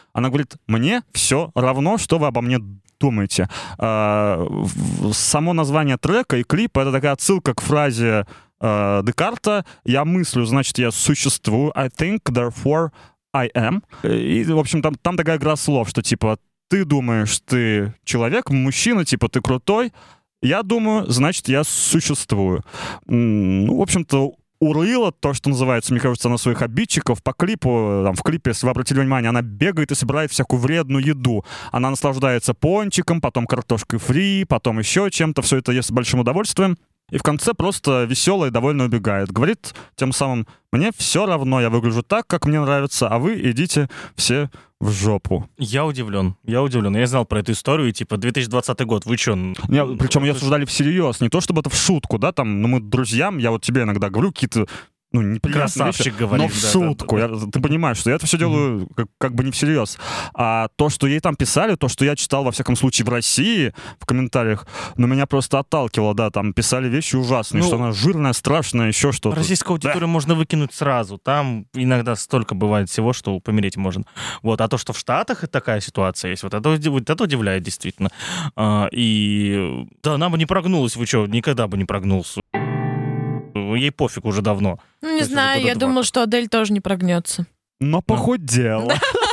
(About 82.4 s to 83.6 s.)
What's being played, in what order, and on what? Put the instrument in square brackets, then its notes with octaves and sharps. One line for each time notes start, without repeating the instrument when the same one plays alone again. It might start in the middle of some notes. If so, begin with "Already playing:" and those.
[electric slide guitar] B2 D3 D#3 G#3 A3 G4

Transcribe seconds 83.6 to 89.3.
Ей пофиг уже давно. Ну, не знаю, года я думала, что Адель тоже не прогнется. Но похудела.